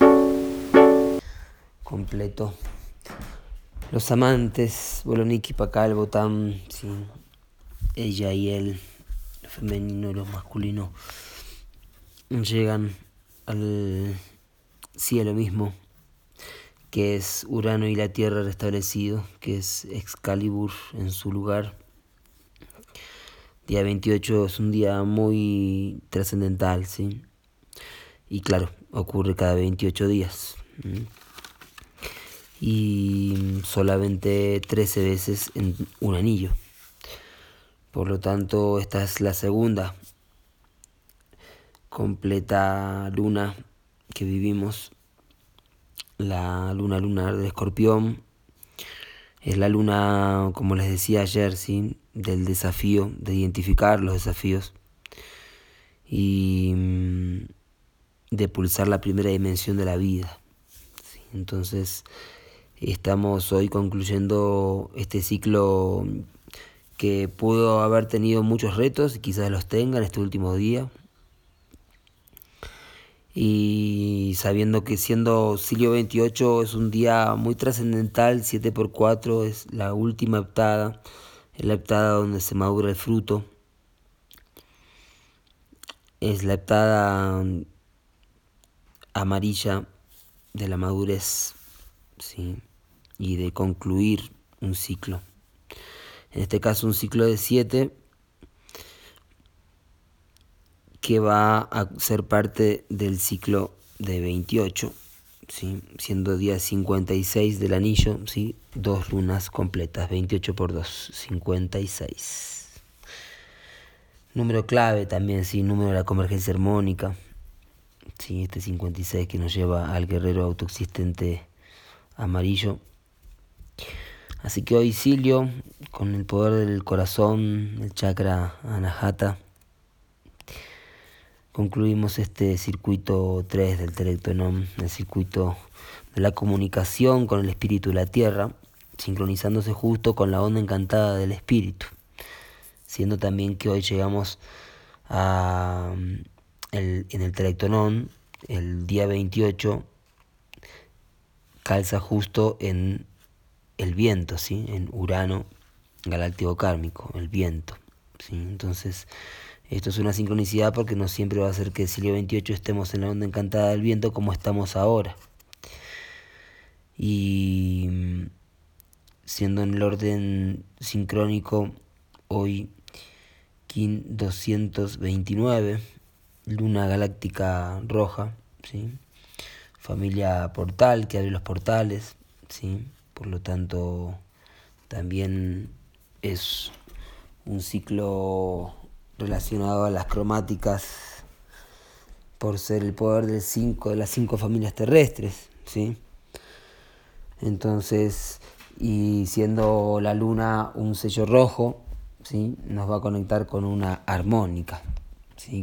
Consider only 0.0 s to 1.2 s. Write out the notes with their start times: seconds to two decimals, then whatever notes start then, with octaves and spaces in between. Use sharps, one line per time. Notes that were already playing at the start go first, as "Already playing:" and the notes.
0.01 C#4 F#4 A4 D5
0.74 C#4 F#4 A4 D5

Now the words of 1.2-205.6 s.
completo. Los amantes, Boloniki, Pacal, sí, ella y él femenino y lo masculino llegan al cielo mismo, que es Urano y la Tierra restablecido, que es Excalibur en su lugar. Día 28 es un día muy trascendental, ¿sí? Y claro, ocurre cada 28 días. Y solamente 13 veces en un anillo. Por lo tanto, esta es la segunda completa luna que vivimos. La luna lunar del escorpión. Es la luna, como les decía ayer, ¿sí? del desafío, de identificar los desafíos y mm, de pulsar la primera dimensión de la vida. Entonces, estamos hoy concluyendo este ciclo que pudo haber tenido muchos retos y quizás los tenga en este último día. Y sabiendo que siendo Silio 28 es un día muy trascendental, 7x4 es la última heptada, es la heptada donde se madura el fruto. Es la heptada amarilla de la madurez, ¿sí? y de concluir un ciclo en este caso un ciclo de 7 que va a ser parte del ciclo de 28, ¿sí? siendo día 56 del anillo, ¿sí? dos lunas completas, 28 por 2, 56. Número clave también, sí, número de la convergencia armónica, sí, este 56 que nos lleva al guerrero autoexistente amarillo. Así que hoy Silio, con el poder del corazón, el chakra anahata, concluimos este circuito 3 del Telectonom, el circuito de la comunicación con el espíritu de la tierra, sincronizándose justo con la onda encantada del espíritu, siendo también que hoy llegamos a el, en el Telectonon, el día 28, calza justo en el viento, ¿sí? En Urano galáctico kármico, el viento, ¿sí? Entonces, esto es una sincronicidad porque no siempre va a ser que el siglo 28 estemos en la onda encantada del viento como estamos ahora. Y siendo en el orden sincrónico, hoy Kin 229, luna galáctica roja, ¿sí? familia portal que abre los portales, ¿sí? Por lo tanto también es un ciclo relacionado a las cromáticas por ser el poder del cinco, de las cinco familias terrestres, ¿sí? Entonces, y siendo la luna un sello rojo, ¿sí? nos va a conectar con una armónica, ¿sí?